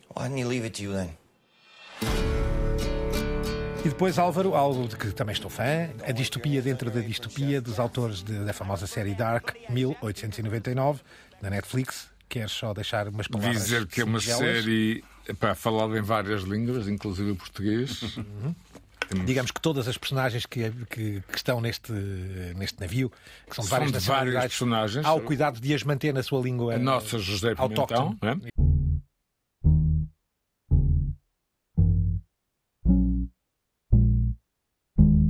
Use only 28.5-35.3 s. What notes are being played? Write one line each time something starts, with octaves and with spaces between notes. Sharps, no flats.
E1 D#2 C#3
E1 D#2 D#3
E1 D#2 C#3
G#1 F#2 E3
A#1 G#2 F#3 C#4
A#1 A#2 G#3
E1 D#2 D#3 G#3